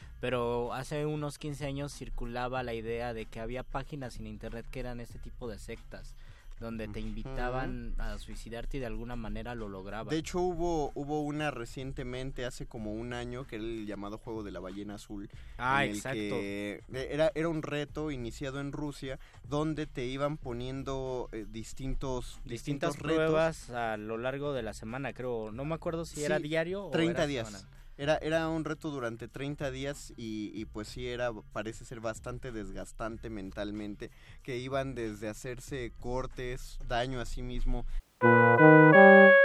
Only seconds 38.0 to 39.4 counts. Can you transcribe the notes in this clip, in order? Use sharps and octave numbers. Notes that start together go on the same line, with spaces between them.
A#2 B4
D#3 B4
G3 C#5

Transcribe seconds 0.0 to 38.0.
pero hace unos 15 años circulaba la idea de que había páginas en internet que eran este tipo de sectas, donde te invitaban a suicidarte y de alguna manera lo lograban. De hecho hubo hubo una recientemente hace como un año que era el llamado juego de la ballena azul. Ah, en el exacto. que era era un reto iniciado en Rusia donde te iban poniendo eh, distintos distintas distintos retos. pruebas a lo largo de la semana, creo. No me acuerdo si era diario o 30 era días. semana. Era, era un reto durante 30 días y, y pues sí era, parece ser bastante desgastante mentalmente, que iban desde hacerse cortes, daño a sí mismo,